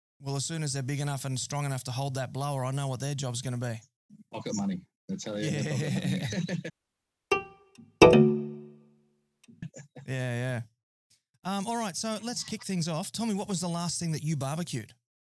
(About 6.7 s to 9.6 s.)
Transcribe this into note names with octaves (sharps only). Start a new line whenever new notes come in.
G4
E3 E4 F#4 A4 D#5 D6
D2